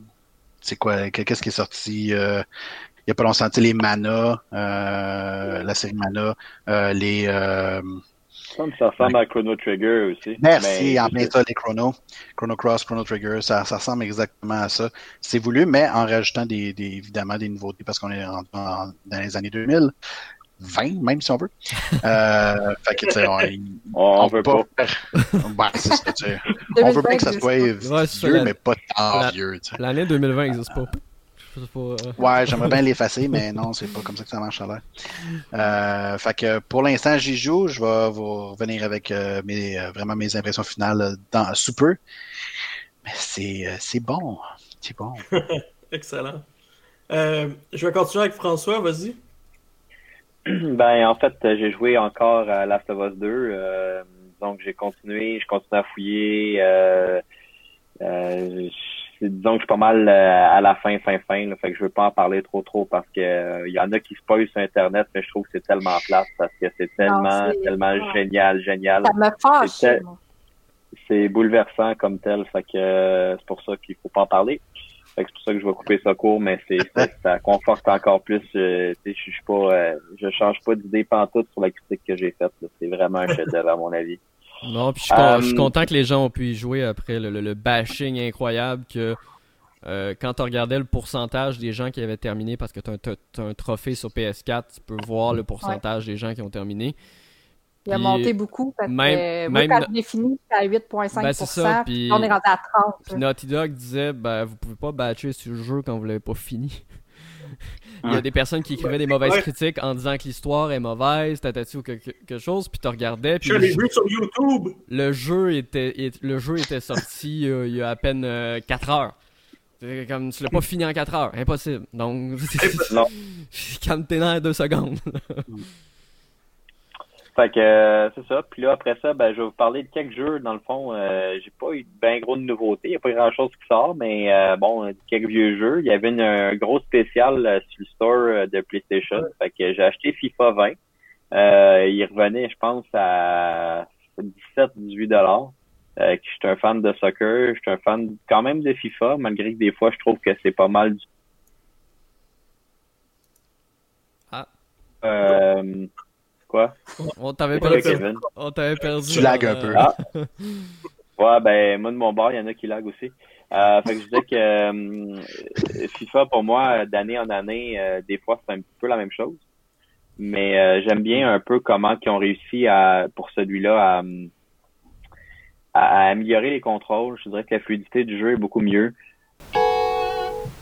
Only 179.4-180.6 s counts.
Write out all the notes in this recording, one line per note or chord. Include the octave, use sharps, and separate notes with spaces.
F#4 A4 B4 G#5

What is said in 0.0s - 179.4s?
c'est quoi, qu'est-ce qui est sorti il y a pas longtemps, les Mana, la série Mana, les ça ressemble à Chrono Trigger aussi. Merci, en plein ça, les Chrono. Chrono Cross, Chrono Trigger, ça, ça ressemble exactement à ça. C'est voulu, mais en rajoutant des, des, évidemment des nouveautés parce qu'on est dans les années 2000. 20, même si on veut. Euh, fait que, tu sais, on, on, on, veut pas. ouais, c'est ça, tu sais. On veut bien que ça soit vieux, mais pas tant vieux, tu sais. L'année 2020 n'existe pas. Euh, ouais, j'aimerais bien l'effacer, mais non, c'est pas comme ça que ça marche à l'air. Euh, fait que pour l'instant, j'y joue. Je vais vous revenir avec euh, mes, vraiment mes impressions finales dans sous peu. Mais c'est bon. C'est bon. Excellent. je vais continuer avec François, vas-y. Ben, en fait, j'ai joué encore à Last of Us 2. donc, j'ai continué, je continue à fouiller. Euh, disons que je suis pas mal euh, à la fin, fin, fin. Là, fait que je veux pas en parler trop, trop parce que il euh, y en a qui spoilent sur Internet, mais je trouve que c'est tellement place parce que c'est tellement, tellement génial, génial. Ça me fâche. C'est bouleversant comme tel, fait que euh, c'est pour ça qu'il faut pas en parler. Fait que c'est pour ça que je vais couper ça court, mais c'est ça conforte encore plus. je suis pas, je change pas d'idée pantoute sur la critique que j'ai faite. C'est vraiment un chef-d'œuvre à mon avis. Non, puis je, suis content que les gens ont pu y jouer après le, bashing incroyable que euh, quand tu regardais le pourcentage des gens qui avaient terminé, parce que tu as, un trophée sur PS4, tu peux voir le pourcentage des gens qui ont terminé. Il a monté beaucoup parce que moi, quand j'ai fini, c'était à 8,5%, ben, puis on est rendu à 30. Puis Naughty Dog disait, ben, vous pouvez pas batcher sur le jeu quand vous l'avez pas fini. Il y a des personnes qui écrivaient des mauvaises critiques en disant que l'histoire est mauvaise, tatati ou quelque, chose, puis tu regardais. Puis Je l'ai vu sur YouTube. Le jeu était, le jeu était sorti euh, il y a à peine 4 euh, heures. Comme tu l'as pas fini en 4 heures, impossible. Donc, calme tes nerfs deux secondes. Fait que euh, c'est ça. Puis là, après ça, ben, je vais vous parler de quelques jeux. Dans le fond, euh, j'ai pas eu bien gros de nouveautés. Il n'y a pas grand chose qui sort, mais euh, bon, quelques vieux jeux. Il y avait une, un gros spécial sur le store de PlayStation. Fait que j'ai acheté FIFA 20. il revenait, je pense, à 17-18 dollars. je suis un fan de soccer, je suis un fan quand même de FIFA, malgré que des fois je trouve que c'est pas mal du. Ah. Euh, Quoi? On t'avait perdu. On t'avait perdu. Tu lags un peu. Ah. Ouais, ben, moi, de mon bord, il y en a qui lag aussi. Euh, fait que je disais que euh, FIFA, pour moi, d'année en année, euh, des fois, c'est un petit peu la même chose. Mais euh, j'aime bien un peu comment ils ont réussi à, pour celui-là, à, à, améliorer les contrôles. Je dirais que la fluidité du jeu est beaucoup mieux.